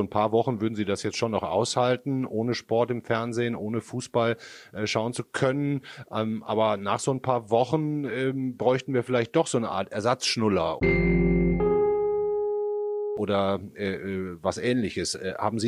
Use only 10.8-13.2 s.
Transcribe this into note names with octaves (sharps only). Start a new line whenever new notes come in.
G#1 F3 C4 G4 C7
G#4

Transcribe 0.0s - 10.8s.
ein paar Wochen würden Sie das jetzt schon noch aushalten, ohne Sport im Fernsehen, ohne Fußball äh, schauen zu können. Ähm, aber nach so ein paar Wochen ähm, bräuchten wir vielleicht doch so eine Art Ersatzschnuller